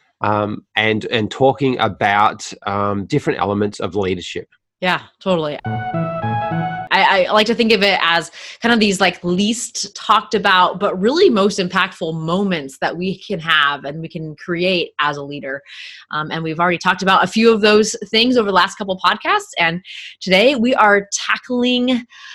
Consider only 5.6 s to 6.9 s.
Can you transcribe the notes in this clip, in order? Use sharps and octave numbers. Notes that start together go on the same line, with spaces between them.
A2 F#5
E3 E5
A2 G#5
E5
E3 F#5